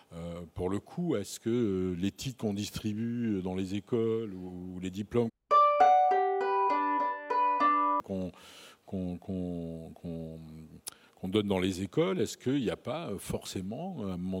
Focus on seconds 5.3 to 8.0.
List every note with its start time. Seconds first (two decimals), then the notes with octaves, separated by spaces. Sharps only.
5.51 D5
5.80 F#5
6.11 G4
6.41 B4
6.70 D4
7.00 D4
7.30 B4
7.60 D4